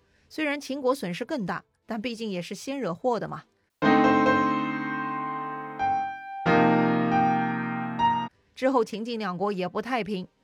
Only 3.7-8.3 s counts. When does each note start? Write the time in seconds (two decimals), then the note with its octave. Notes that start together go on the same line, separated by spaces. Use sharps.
3.82 D3 A3 C4 D#4 C5
4.04 C5
4.26 C5
5.79 G5
6.46 C3 F3 A#3 D#4
7.12 G5
7.99 A#5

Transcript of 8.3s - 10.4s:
之后秦晋两国也不太平，